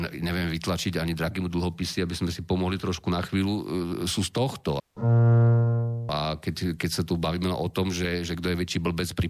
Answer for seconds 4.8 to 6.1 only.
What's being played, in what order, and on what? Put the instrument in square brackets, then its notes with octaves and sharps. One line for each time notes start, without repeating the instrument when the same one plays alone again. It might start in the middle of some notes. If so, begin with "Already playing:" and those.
[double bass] A#2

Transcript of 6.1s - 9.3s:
A keď, keď sa tu bavíme o tom, že, že kto je väčší blbec pri